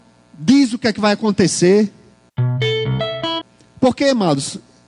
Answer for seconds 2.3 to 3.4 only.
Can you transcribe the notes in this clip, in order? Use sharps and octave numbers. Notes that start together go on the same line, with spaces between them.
B2
A4
C2
E5
E4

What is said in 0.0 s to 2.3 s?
diz o que é que vai acontecer.